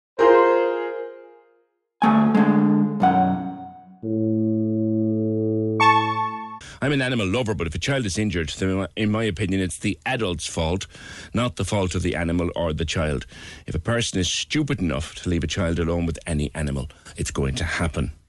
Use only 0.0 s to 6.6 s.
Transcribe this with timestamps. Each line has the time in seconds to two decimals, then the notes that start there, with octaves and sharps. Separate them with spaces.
0.19 F4 G#4 A#4 C5
2.02 D2 A3 G#5
2.35 D3 G#3
3.00 B1 F#2 F#5
4.04 A2
5.80 A5 C#6